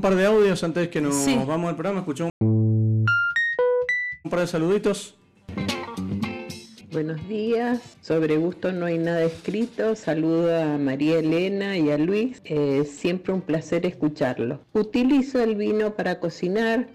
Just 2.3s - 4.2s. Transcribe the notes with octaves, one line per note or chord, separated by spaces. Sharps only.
A2
F6
A#6
B4
B6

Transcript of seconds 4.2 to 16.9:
un par de saluditos. Buenos días, sobre gusto no hay nada escrito. Saludo a María Elena y a Luis. Es siempre un placer escucharlo. Utilizo el vino para cocinar